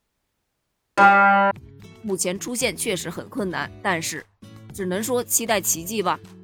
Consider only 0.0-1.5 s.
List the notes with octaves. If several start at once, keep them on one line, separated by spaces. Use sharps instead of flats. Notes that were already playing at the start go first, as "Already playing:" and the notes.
G3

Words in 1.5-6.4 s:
目前出线确实很困难，但是只能说期待奇迹吧。